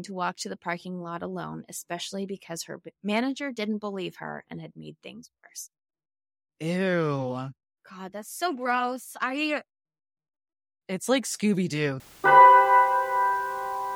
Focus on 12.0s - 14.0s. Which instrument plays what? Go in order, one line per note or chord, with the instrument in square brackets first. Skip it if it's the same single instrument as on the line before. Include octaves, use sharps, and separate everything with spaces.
[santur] G4 B4 C5 B5